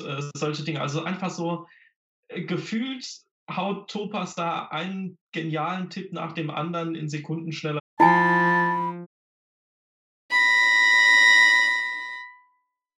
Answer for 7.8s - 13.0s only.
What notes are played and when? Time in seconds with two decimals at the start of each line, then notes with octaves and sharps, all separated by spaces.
8.00 F3 E4 G#5 A5 B5
10.31 B5 A#6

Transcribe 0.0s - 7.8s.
äh, solche Dinge. Also einfach so äh, gefühlt haut Topas da einen genialen Tipp nach dem anderen in Sekundenschnelle